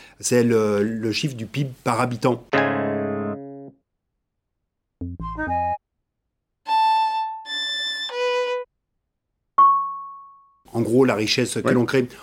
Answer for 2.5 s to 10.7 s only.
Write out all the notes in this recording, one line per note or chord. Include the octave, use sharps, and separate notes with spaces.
G#2 C#3 G#3 A3 G#5
F2
A1 C6
D#4
F2 D#5 G#5
A5
A6
B4
C#6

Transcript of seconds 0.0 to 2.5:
C'est le, chiffre du PIB par habitant.